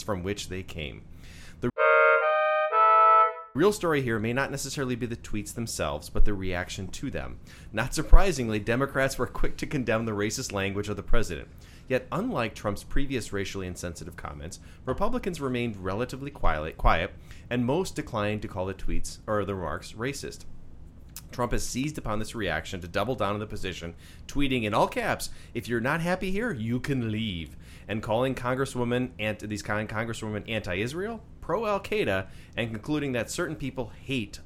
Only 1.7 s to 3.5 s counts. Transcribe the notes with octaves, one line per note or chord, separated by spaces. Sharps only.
A#4 C5 C#5 D#5
D#5 G5
A4 B4 E5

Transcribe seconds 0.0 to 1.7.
from which they came. The